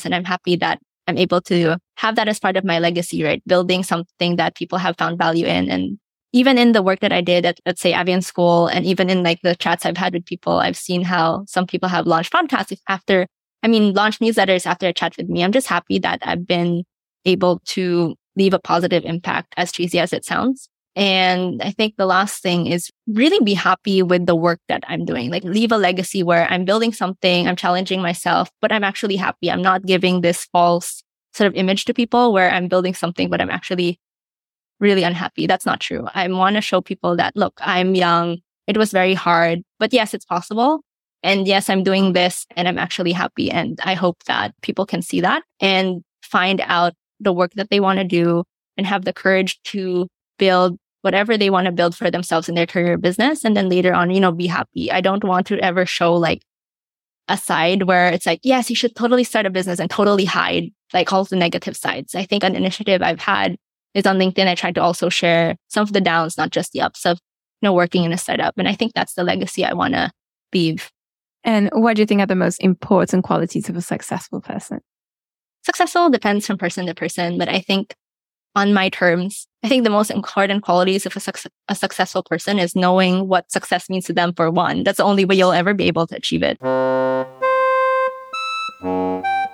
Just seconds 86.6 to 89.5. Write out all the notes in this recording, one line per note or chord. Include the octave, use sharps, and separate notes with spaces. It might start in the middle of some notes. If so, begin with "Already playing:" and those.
C3
C5
E6
F#2
G5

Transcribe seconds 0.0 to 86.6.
And I'm happy that I'm able to have that as part of my legacy, right? Building something that people have found value in. And even in the work that I did at, let's say, Avion School, and even in like the chats I've had with people, I've seen how some people have launched podcasts after, I mean, launched newsletters after a chat with me. I'm just happy that I've been able to leave a positive impact, as cheesy as it sounds. And I think the last thing is really be happy with the work that I'm doing. Like leave a legacy where I'm building something, I'm challenging myself, but I'm actually happy. I'm not giving this false sort of image to people where I'm building something, but I'm actually really unhappy. That's not true. I want to show people that, look, I'm young. It was very hard, but yes, it's possible. And yes, I'm doing this and I'm actually happy. And I hope that people can see that and find out the work that they want to do and have the courage to build whatever they want to build for themselves in their career business. And then later on, you know, be happy. I don't want to ever show like a side where it's like, yes, you should totally start a business and totally hide like all the negative sides. I think an initiative I've had is on LinkedIn. I try to also share some of the downs, not just the ups of, you know, working in a startup. And I think that's the legacy I want to leave. And what do you think are the most important qualities of a successful person? Successful depends from person to person, but I think on my terms. I think the most important qualities of a, a, successful person is knowing what success means to them for one. That's the only way you'll ever be able to achieve it.